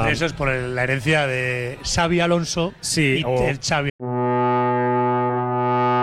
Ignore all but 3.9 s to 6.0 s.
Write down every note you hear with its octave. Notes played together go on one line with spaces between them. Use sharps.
B2
B2